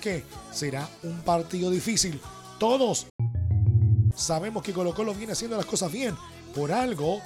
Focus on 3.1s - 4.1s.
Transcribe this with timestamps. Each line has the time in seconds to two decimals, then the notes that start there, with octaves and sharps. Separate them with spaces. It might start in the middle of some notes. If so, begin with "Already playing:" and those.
3.20 A#2
3.35 F2
3.51 G#2
3.67 A#2
3.82 G#2